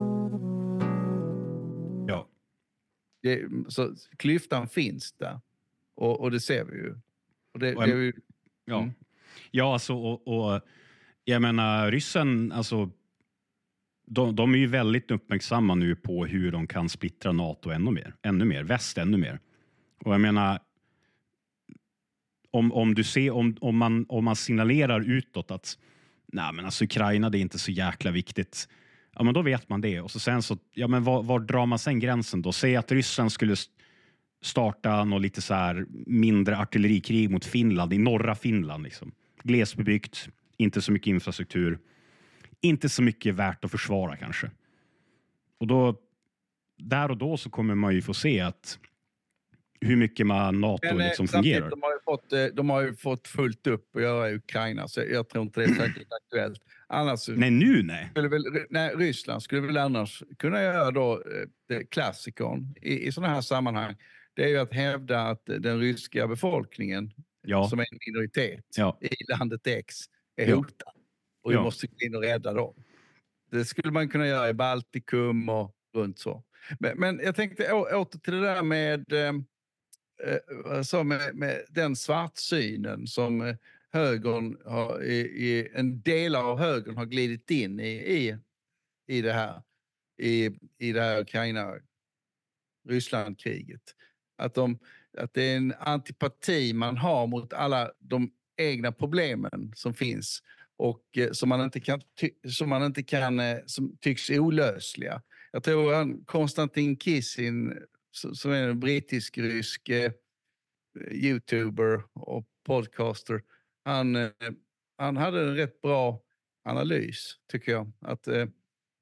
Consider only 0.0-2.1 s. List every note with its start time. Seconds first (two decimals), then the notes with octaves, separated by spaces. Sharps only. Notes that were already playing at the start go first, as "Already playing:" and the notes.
Already playing: B2 G#3
0.31 G#3
0.40 F#3
0.80 B2 G#3 D4
1.21 E3
1.32 F#3
1.45 E3
1.61 E3
1.74 E3
1.89 F#3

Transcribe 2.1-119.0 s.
Ja. Det, så klyftan finns där och, och det ser vi ju. Och det, och en, det ju Ja, Mm. ja alltså, och, och jag menar ryssen, alltså, de, de är ju väldigt uppmärksamma nu på hur de kan splittra NATO ännu mer, ännu mer, väst ännu mer. Och jag menar, om, om, du ser, om, om, man, om man signalerar utåt att Nej, men alltså Ukraina det är inte så jäkla viktigt. Ja, men då vet man det. Och så sen så, ja, men var, var drar man sen gränsen då? Säg att Ryssland skulle starta något lite så här mindre artillerikrig mot Finland, i norra Finland. Liksom. Glesbebyggt, inte så mycket infrastruktur, inte så mycket värt att försvara kanske. Och då, där och då så kommer man ju få se att hur mycket man NATO Men, eh, liksom fungerar. De har, ju fått, eh, de har ju fått fullt upp att göra i Ukraina, så jag tror inte det är särskilt aktuellt. Annars Nej, nu nej. skulle väl, nej, Ryssland skulle väl annars kunna göra då eh, klassikern i, i sådana här sammanhang. Det är ju att hävda att den ryska befolkningen, Ja. som är en minoritet Ja. i landet X, är hotad. Och vi Ja. måste gå in och rädda dem. Det skulle man kunna göra i Baltikum och runt så. Men, men jag tänkte å, åter till det där med, eh, eh, med, med den svartsynen som eh, högern har, i, i, en del av högern har glidit in i, i, i det här i, i det här Ukraina Rysslandkriget. Att, de, att det är en antipati man har mot alla de egna problemen som finns och eh, som man inte kan, ty, som man inte kan eh, som tycks olösliga. Jag tror han, Konstantin Kissin som är en brittisk-rysk eh, youtuber och podcaster, han, eh, han hade en rätt bra analys tycker jag. Att, eh,